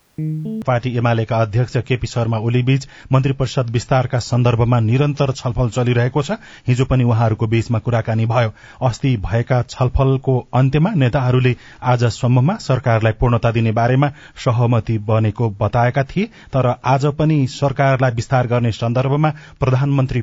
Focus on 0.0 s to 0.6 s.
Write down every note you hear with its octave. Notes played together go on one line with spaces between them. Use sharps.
D#3
A3